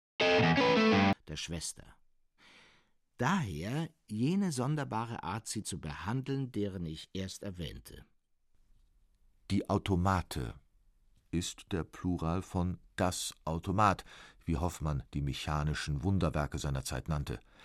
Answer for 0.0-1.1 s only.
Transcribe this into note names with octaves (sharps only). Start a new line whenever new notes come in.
A4 D#5
E2 A#2
C#4 B4
A3
G2